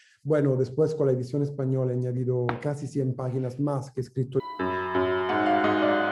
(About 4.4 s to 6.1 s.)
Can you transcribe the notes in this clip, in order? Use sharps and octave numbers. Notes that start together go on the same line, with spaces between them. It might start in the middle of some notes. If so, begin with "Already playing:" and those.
Already playing: B5
F#2
F#2
G#2 F#5
F5
G#2 D#5
D5